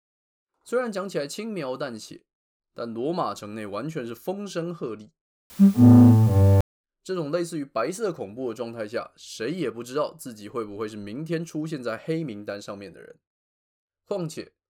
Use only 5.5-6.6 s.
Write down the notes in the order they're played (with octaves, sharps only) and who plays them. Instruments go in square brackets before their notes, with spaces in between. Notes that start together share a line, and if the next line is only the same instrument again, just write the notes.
[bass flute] G3
[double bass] A2 [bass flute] B3
[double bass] G2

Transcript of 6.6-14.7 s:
这种类似于白色恐怖的状态下，谁也不知道自己会不会是明天出现在黑名单上面的人。况且